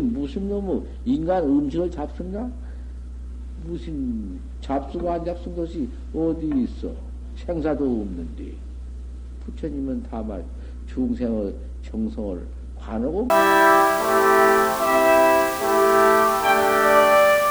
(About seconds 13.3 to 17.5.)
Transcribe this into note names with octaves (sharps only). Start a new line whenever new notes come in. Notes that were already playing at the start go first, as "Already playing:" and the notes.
Already playing: G3 E4 G4 E5
A3 C4 E4 G4
C4 E4 G4 E5
A3 E4 G4
A3 D4 G4 G5
D5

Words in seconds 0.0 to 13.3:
무슨 놈의 인간 음식을 잡순가? 무슨 잡수고 안 잡순 것이 어디 있어? 생사도 없는데 부처님은 다만 중생의 정성을 관하고